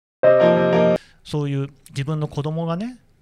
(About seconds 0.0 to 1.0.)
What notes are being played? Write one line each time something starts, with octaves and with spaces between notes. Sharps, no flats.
C3 C5 D#5
F3 A#3 D#4 A#4
C3
F3 A#3 D#4 A#4